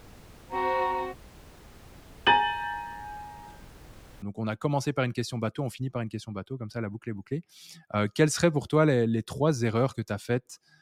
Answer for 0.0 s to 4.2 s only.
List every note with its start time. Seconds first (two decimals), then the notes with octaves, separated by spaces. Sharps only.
0.51 C4 F#4 A#5
2.27 G#5 A#5 G6 A6 D#7 F#7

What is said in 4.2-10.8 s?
donc on a commencé par une question bateau, on finit par une question bateau, comme ça la boucle est bouclée. quelles seraient pour toi les, les trois erreurs que tu as faites